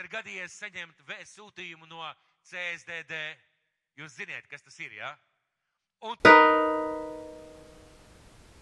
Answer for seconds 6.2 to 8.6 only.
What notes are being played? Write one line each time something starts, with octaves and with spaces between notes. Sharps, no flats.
D#4 A#4 B4